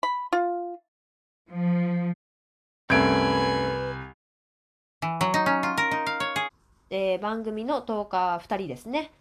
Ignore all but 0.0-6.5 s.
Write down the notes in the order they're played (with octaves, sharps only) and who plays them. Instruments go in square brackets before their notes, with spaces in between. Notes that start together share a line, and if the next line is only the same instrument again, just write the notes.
[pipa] B5
F4
[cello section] F3
[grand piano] C2 D7 [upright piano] F#2 A3 G#6 [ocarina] B4 [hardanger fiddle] G#5 B5
[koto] E3
F#3
D#4
C#4
F4
A#4
D#4
F5
C#5
G#4